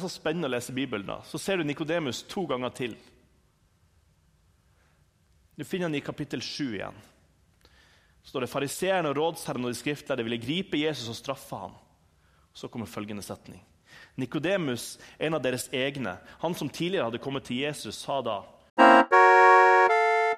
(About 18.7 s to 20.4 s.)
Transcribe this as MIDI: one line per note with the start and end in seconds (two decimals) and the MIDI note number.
18.78 19.01 58
18.78 19.01 60
18.78 19.01 61
18.78 19.01 64
18.78 19.01 72
18.78 19.01 82
19.12 19.87 66
19.12 19.87 70
19.12 19.87 73
19.89 20.32 69
19.89 20.32 77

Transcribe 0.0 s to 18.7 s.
så spennende å lese Bibelen. da. Så ser du Nikodemus to ganger til. Du finner han i kapittel 7 igjen Så står det fariseerne og rådsherrene og de skriftlærde ville gripe Jesus og straffe ham. Så kommer følgende setning. Nikodemus, en av deres egne, han som tidligere hadde kommet til Jesus, sa da